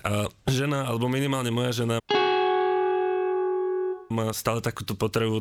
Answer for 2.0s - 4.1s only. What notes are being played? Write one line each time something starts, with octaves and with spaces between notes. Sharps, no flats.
F#4 G#4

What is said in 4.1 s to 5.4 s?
má stále takúto potrebu